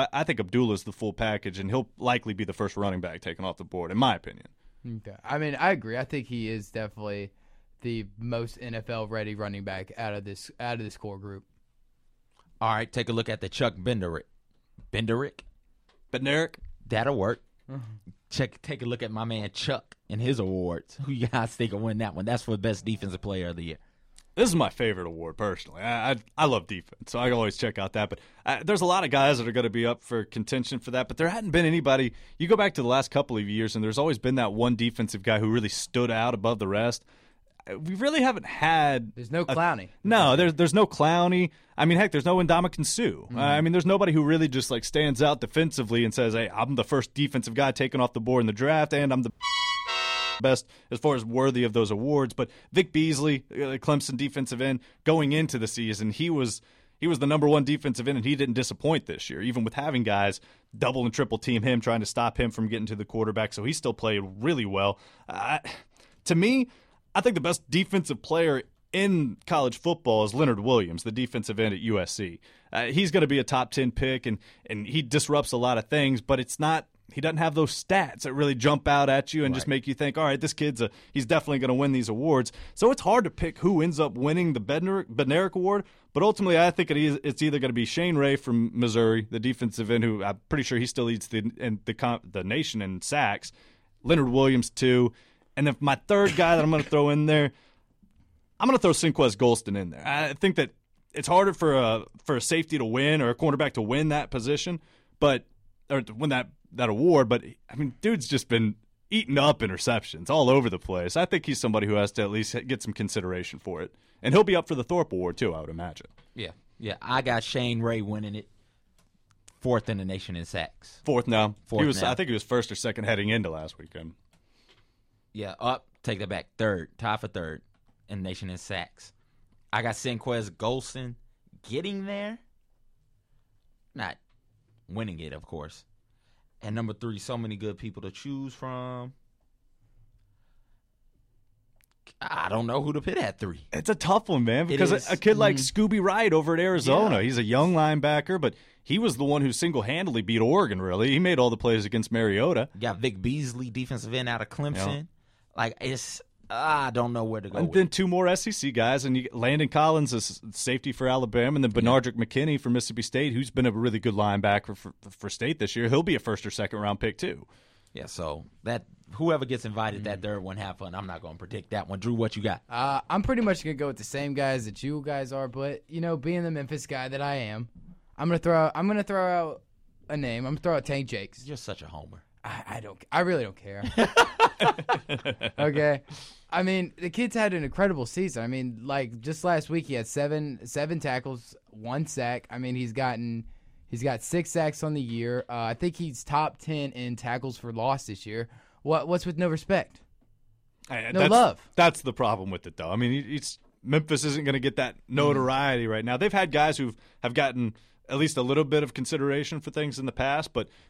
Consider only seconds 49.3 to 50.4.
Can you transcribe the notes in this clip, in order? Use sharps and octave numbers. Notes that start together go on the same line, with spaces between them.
B5 C#6
B3 F#4 A#4 C5 E5 A#5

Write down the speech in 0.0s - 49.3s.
I, I think Abdullah's the full package, and he'll likely be the first running back taken off the board, in my opinion. Okay. I mean, I agree. I think he is definitely the most NFL ready running back out of this out of this core group. All right, take a look at the Chuck Benderick. Benderick, But Eric, that'll work. Check. Take a look at my man Chuck and his awards. Who you guys think will win that one? That's for the best defensive player of the year. This is my favorite award personally. I I, I love defense, so I always check out that. But uh, there's a lot of guys that are going to be up for contention for that. But there hadn't been anybody. You go back to the last couple of years, and there's always been that one defensive guy who really stood out above the rest. We really haven't had. There's no a- Clowney. no, there's there's no Clowney. I mean, heck, there's no Suh. Mm-hmm. Uh, I mean, there's nobody who really just like stands out defensively and says, "Hey, I'm the first defensive guy taken off the board in the draft, and I'm the